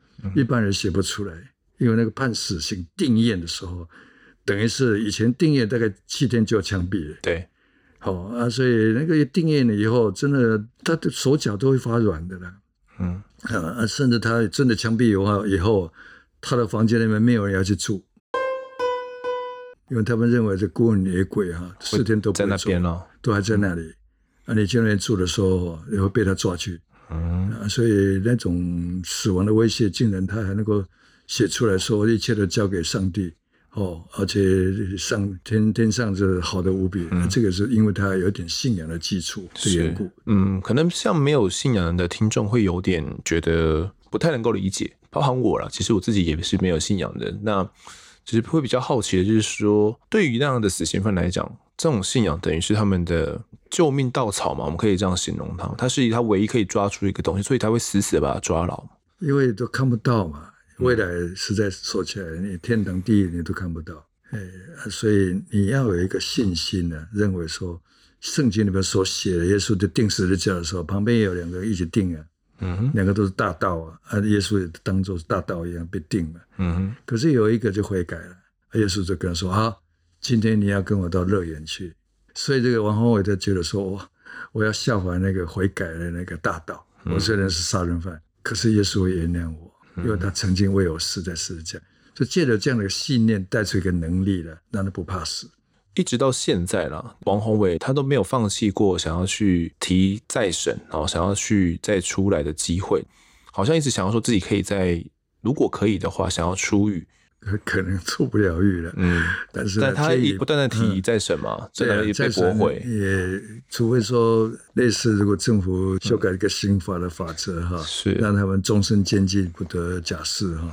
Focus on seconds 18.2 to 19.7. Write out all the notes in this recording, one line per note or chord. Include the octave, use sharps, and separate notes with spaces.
C5
B4
B4